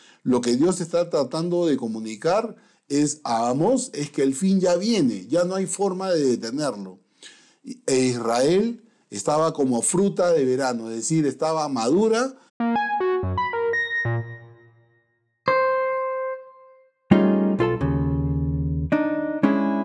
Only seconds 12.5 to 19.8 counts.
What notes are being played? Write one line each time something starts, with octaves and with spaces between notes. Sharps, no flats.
A#3
G#5
F#4
F#2
B5
A#4
A#6
A#2
C5
G3 A3 C#4 D#4 F4 G#4
B1 F4 A4 A5
D#2 C#3
D4 D#4
G#3 C#4 D4 E4 G#4